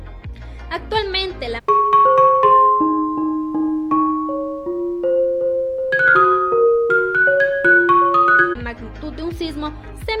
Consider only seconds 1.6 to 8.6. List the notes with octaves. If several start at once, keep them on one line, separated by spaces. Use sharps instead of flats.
G#4 C#6
C#6
C5
C#6
G#4 C6
D#4
D#4
D#4
D#4 C#6
C#5
F4
C5
C5
C5
G#6
F#6
F6
F#4 D#6
A#4
F#4 F6
F#6
C#5
G#6
F4 F#6
C#6
C#5
D#6
F#6
F4 G#6